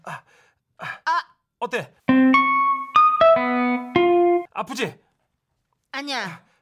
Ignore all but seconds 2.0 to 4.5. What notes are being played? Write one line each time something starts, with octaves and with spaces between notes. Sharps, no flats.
C4
C#6
D#6
E5
B3
F4